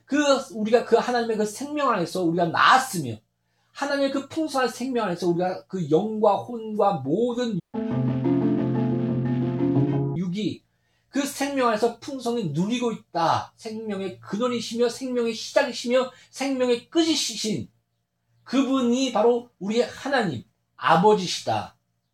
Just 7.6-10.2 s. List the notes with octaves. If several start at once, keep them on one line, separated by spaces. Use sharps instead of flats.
A3 B3
C3 B3
C3 C4
F3 C#4
A3 D4
C3 C4
A3 B3
F3
A#3
C3
C3 B3
F3 C4
F3 C#4
C#3 D4
C#3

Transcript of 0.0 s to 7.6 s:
그 우리가 그 하나님의 그 생명 안에서 우리가 나았으며 하나님의 그 풍성한 생명 안에서 우리가 그 영과 혼과 모든